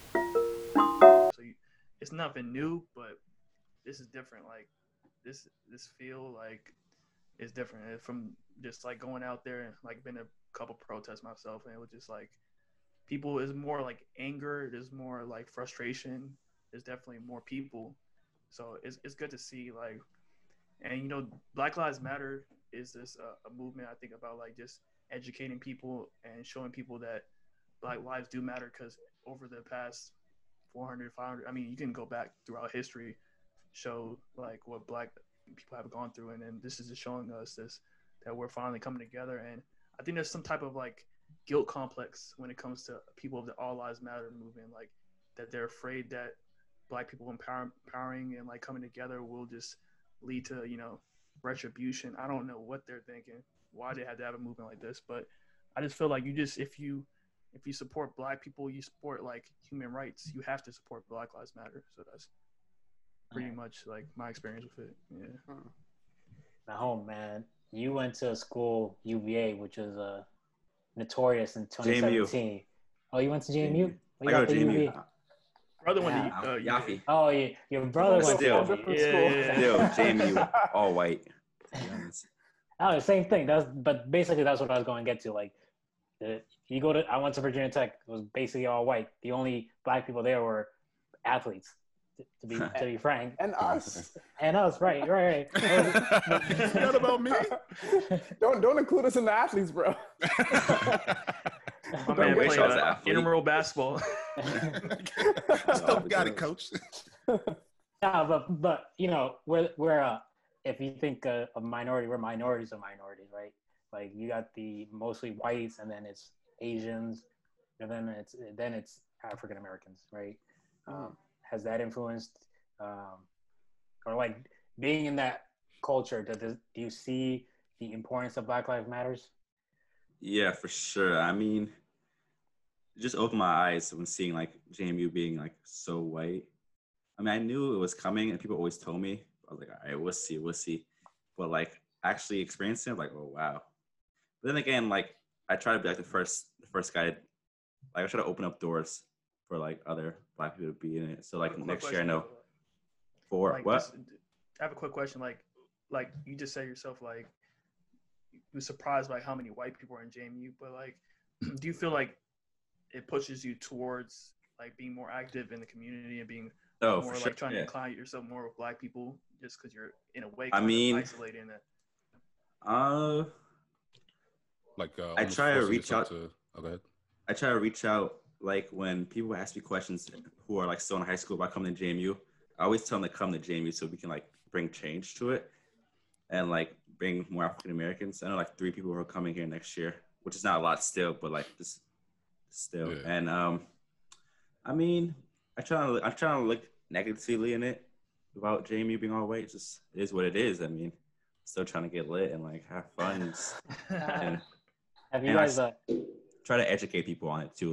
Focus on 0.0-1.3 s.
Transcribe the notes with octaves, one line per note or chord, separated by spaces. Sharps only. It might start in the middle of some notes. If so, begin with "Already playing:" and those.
F4
A#4
D4 E4 C6 D#6
F#4 C#5 E5 F#5 A#5 D#6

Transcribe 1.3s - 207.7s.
So you, it's nothing new, but this is different. Like this this feel like is different from just like going out there and like been a couple protests myself and it was just like people is more like anger there's more like frustration there's definitely more people so it's, it's good to see like and you know black lives matter is this uh, a movement i think about like just educating people and showing people that black lives do matter because over the past 400 500 i mean you can go back throughout history show like what black people have gone through and then this is just showing us this that we're finally coming together. And i think there's some type of like guilt complex when it comes to people of the all lives matter movement like that they're afraid that black people empower, empowering and like coming together will just lead to you know retribution. I don't know what they're thinking why they had to have a movement like this but i just feel like you just if you if you support black people you support like human rights you have to support black lives matter so that's pretty much like my experience with it. Yeah. Nahum man, you went to a school UVA, which was uh, notorious in 2017. JMU. Oh, you went to JMU? Oh, I got to JMU. Brother went to uh, Yaffe. Oh yeah, your brother went still, to yeah, school. Yeah, still JMU, all white. Oh, same thing. That's but basically that's what I was going to get to. Like, the, you go to I went to Virginia Tech. It was basically all white. The only black people there were athletes to, be to be frank. and us. And us, right, right, right. Forgot about me. don't don't include us in the athletes, bro. My man played uh, intramural basketball. Still got it, coach. Yeah, but but you know we're we're uh, if you think uh, a minority, we're minorities of minorities, right? Like you got the mostly whites, and then it's Asians, and then it's then it's African Americans, right? Um, has that influenced um, or like being in that culture does do you see the importance of black lives matters yeah for sure i mean just opened my eyes when seeing like jmu being like so white i mean i knew it was coming and people always told me i was like all right we'll see we'll see but like actually experiencing it like oh wow but then again like i try to be like the first the first guy like i try to open up doors for like other black people to be in it. So like next year, I know for like, what? Just, I have a quick question. Like, like you just said yourself, like you were surprised by how many white people are in JMU, but like, do you feel like it pushes you towards like being more active in the community and being oh, more like sure. trying yeah. to incline yourself more with black people just because you're in a way I mean isolated in it? Uh, like uh, I try to reach out. To, oh, go ahead. I try to reach out like when people ask me questions who are like still in high school about coming to JMU, I always tell them to come to JMU so we can like bring change to it and like bring more African Americans. I know like three people who are coming here next year, which is not a lot still, but like this still. Yeah. And um, I mean, I try to I'm trying to look negatively in it about JMU being all white. It just it is what it is. I mean, still trying to get lit and like have fun and, Have you And I guys? Uh, try to educate people on it too.